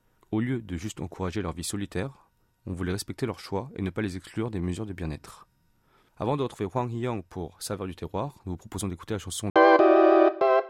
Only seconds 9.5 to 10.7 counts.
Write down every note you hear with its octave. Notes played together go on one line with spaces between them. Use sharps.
E4 G4 B4 D5 G5 C6
E4 F#4 G4 D5 D#5
G4 C5 E5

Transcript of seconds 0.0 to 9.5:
Au lieu de juste encourager leur vie solitaire, on voulait respecter leurs choix et ne pas les exclure des mesures de bien-être. Avant de retrouver Huang Hiyang pour Saveur du terroir, nous vous proposons d'écouter la chanson